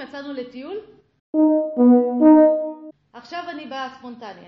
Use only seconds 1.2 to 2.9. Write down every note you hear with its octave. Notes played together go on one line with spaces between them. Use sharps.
D#4
B3
D#4